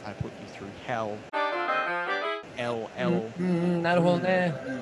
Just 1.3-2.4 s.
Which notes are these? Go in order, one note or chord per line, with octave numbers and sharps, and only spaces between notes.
D4 D#4 G4 D5
D3 C4 D4 F4
D#2 D3 C4 D#5
F3
F#3 B3 D4 G4 D5
E4 G#4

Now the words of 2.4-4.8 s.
L, う L. なるほどね。